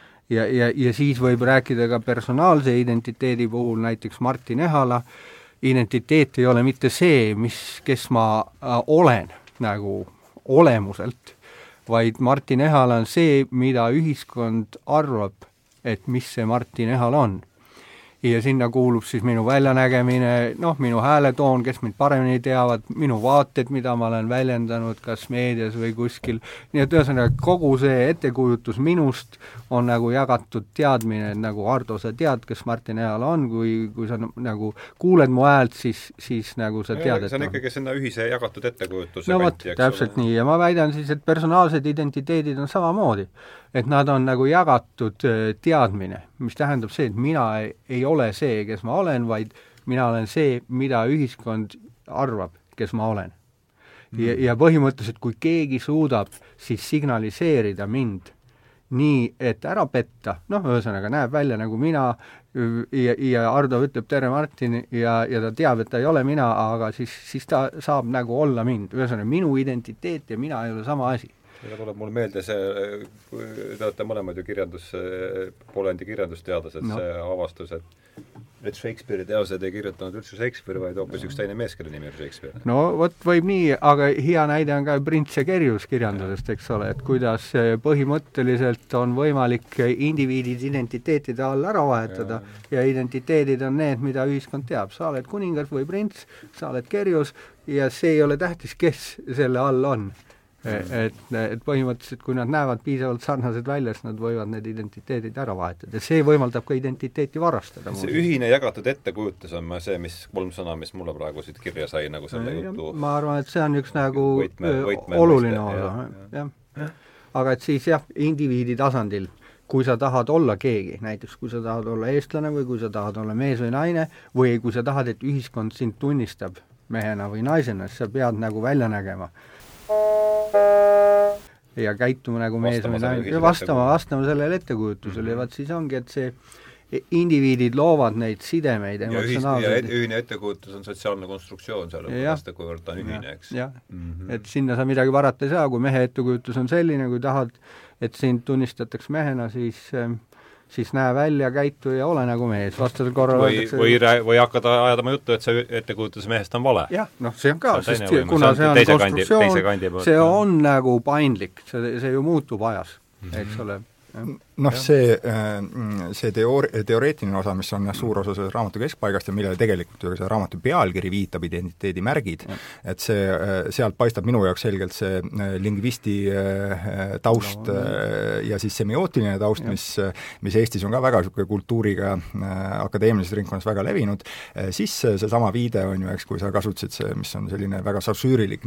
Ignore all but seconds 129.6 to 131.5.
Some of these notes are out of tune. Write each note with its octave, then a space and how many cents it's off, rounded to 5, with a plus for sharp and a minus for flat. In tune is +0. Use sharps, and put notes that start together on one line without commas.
G#3 +40
G#3 -30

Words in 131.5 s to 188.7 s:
ja käituma nagu mees või naine, vastama, vastama sellele ettekujutusele mm -hmm. ja vaat siis ongi, et see indiviidid loovad neid sidemeid emotsionaalseid ja ühine ettekujutus on sotsiaalne konstruktsioon sellepärast, kuivõrd ta on ühine, eks. jah mm -hmm., et sinna sa midagi parata ei saa, kui mehe ettekujutus on selline, kui tahad, et sind tunnistatakse mehena, siis siis näe välja, käitu ja ole nagu mees, vastasel korral või, või või hakata ajama juttu, et see ettekujutus mehest on vale. jah, noh, see on ka, sest kuna see on konstruktsioon, see on nagu paindlik, see, see ju muutub ajas, eks mhm. ole noh, see, äh, see teoor-, teoreetiline osa, mis on jah, suur osa sellest raamatu keskpaigast ja millele tegelikult ju see raamatu pealkiri viitab, identiteedimärgid, et see, äh, sealt paistab minu jaoks selgelt see äh, lingvisti taust no, ja siis semiootiline taust, mis, mis Eestis on ka väga niisugune kultuuriga akadeemilises ringkonnas väga levinud, siis seesama viide on ju, eks, kui sa kasutasid see, mis on selline väga sarsüürilik